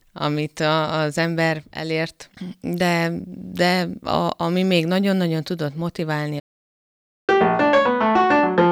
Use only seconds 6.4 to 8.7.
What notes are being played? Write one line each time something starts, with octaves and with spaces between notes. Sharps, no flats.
G4
A#1
D4
C#5
B3
A3
F#4
D4
F#3
F3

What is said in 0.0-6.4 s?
amit a, az ember elért, de, de a, ami még nagyon-nagyon tudott motiválni